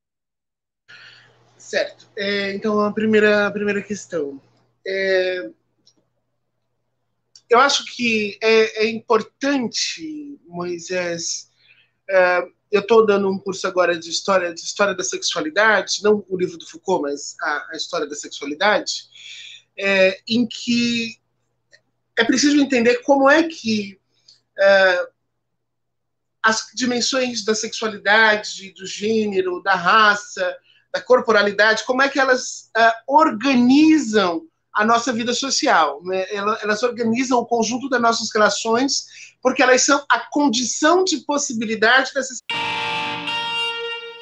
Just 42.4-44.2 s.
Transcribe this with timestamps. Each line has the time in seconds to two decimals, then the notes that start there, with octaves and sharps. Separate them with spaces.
42.51 D4 A#4
43.29 A#4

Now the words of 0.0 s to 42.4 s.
Certo. É, então, a primeira, a primeira questão. É, eu acho que é, é importante, Moisés. É, eu estou dando um curso agora de história, de história da sexualidade, não o livro do Foucault, mas a, a história da sexualidade é, em que é preciso entender como é que é, as dimensões da sexualidade, do gênero, da raça, da corporalidade, como é que elas é, organizam a nossa vida social. Né? Elas organizam o conjunto das nossas relações, porque elas são a condição de possibilidade dessas